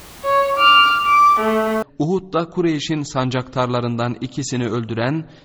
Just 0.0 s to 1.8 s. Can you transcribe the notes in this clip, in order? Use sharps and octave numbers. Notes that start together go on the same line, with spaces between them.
C#5
D6 F6
D6
A3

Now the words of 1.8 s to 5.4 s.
Uhud'da Kureyş'in sancaktarlarından ikisini öldüren